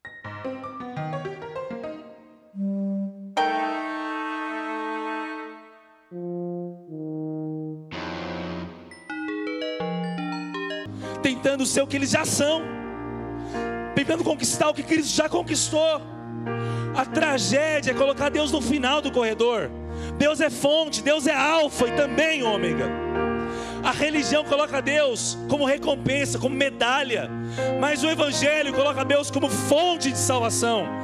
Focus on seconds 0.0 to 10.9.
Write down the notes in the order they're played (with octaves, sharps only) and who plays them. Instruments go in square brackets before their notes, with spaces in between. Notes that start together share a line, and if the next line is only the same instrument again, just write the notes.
[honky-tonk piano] A#6
G#2
C4
D6
B3
D#3
C#5
G4
A#4
C5
A#3
D#4
[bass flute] G3
[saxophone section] A3 D#4 [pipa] A#4 G5
[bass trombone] F3
D#3
[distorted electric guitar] F2 [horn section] F3 F#3 D#4 [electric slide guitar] B3 E4 G#4
[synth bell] B6
D#4
G#4
B4
D#5
F3
A6
D4
A#5
G4
D#5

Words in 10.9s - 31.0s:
tentando ser o que eles já são, tentando conquistar o que Cristo já conquistou. A tragédia é colocar Deus no final do corredor. Deus é fonte, Deus é alfa e também ômega. A religião coloca Deus como recompensa, como medalha, mas o Evangelho coloca Deus como fonte de salvação,